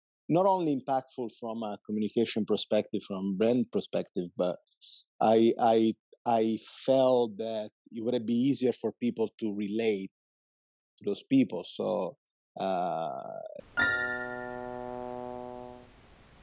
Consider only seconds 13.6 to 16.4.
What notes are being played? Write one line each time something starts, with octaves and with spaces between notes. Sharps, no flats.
B2 F6 A6 A#6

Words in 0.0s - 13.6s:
not only impactful from a communication perspective from brand perspective but i i I felt that it would be easier for people to relate to those people. So uh,